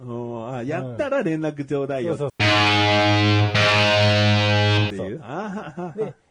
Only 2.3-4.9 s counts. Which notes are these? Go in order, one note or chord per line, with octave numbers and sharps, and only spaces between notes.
G#2
G#2